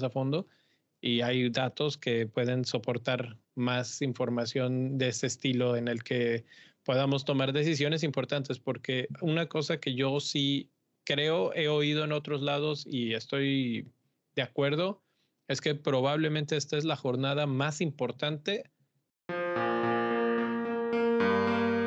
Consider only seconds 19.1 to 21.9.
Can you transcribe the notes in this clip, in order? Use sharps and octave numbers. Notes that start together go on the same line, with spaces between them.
F3
A#2
A#2
A#3
A#3
A#3
A#3
G2
A#3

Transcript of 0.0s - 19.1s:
a fondo y hay datos que pueden soportar más información de ese estilo en el que podamos tomar decisiones importantes, porque una cosa que yo sí creo, he oído en otros lados y estoy de acuerdo, es que probablemente esta es la jornada más importante